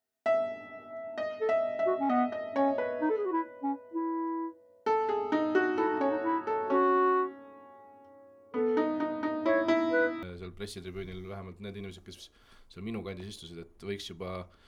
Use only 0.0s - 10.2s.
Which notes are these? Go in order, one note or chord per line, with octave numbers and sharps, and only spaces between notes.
E5
D#5
A4
E5
E5
F#4
C#4
B3 D#5
D#5
C#4 C#5
B4
D#4
A4
G#4
F#4
E4
C#4
E4
A4
G#4
D#4
F#4
E4 A4
D#4
C#4 C#5
D#4
E4
A4
C#4 F#4
B3 A4
D#4
D#4
D#4
E4 C#5
E4
B4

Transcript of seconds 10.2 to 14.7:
seal pressitribüünil vähemalt need inimesed, kes seal minu kandis istusid, et võiks juba,